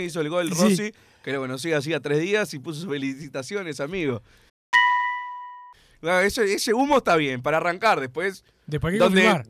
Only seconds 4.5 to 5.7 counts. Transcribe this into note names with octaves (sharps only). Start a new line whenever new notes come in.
B5 A#6 B6 F#7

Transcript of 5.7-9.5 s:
Bueno, ese, ese humo está bien, para arrancar. Después, Después hay que donde, confirmar.